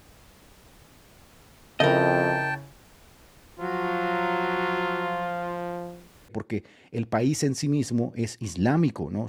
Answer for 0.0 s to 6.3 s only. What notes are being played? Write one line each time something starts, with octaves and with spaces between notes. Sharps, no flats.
F2 C#3 E4 A#4 D#5 G5 A5
F3 F#3 F4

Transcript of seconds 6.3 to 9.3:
Porque el país en sí mismo es islámico, ¿no?